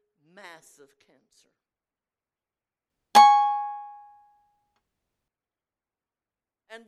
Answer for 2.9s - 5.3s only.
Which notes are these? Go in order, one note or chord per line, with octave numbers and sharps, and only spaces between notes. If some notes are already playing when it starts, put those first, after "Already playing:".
G#5 C#6